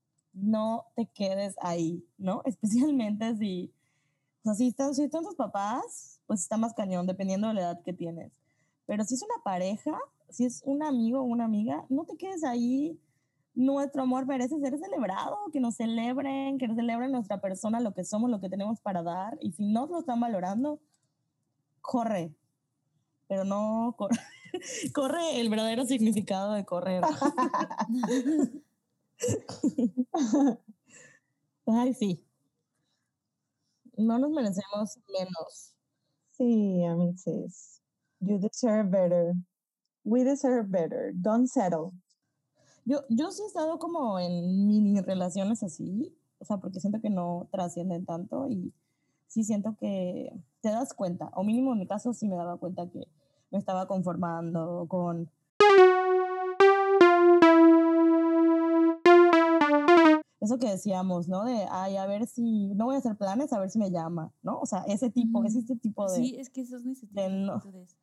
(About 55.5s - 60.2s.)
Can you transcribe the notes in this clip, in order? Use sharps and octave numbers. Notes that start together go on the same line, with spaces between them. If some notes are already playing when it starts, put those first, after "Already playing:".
G#4
G4
F#4
G4
F4
E4
F4
E4
D4
F4
E4
D#4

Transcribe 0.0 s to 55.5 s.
no te quedes ahí, ¿no? Especialmente si, o sea, si están, si están tus papás, pues está más cañón, dependiendo de la edad que tienes. Pero si es una pareja, si es un amigo o una amiga, no te quedes ahí nuestro amor merece ser celebrado, que nos celebren, que nos celebren nuestra persona, lo que somos, lo que tenemos para dar. Y si no lo están valorando, corre. Pero no corre, corre el verdadero significado de correr. Ay, sí. No nos merecemos menos. Sí, amigos. You deserve better. We deserve better. Don't settle. Yo, yo sí he estado como en mini relaciones así, o sea, porque siento que no trascienden tanto y sí siento que te das cuenta, o mínimo en mi caso sí me daba cuenta que me estaba conformando con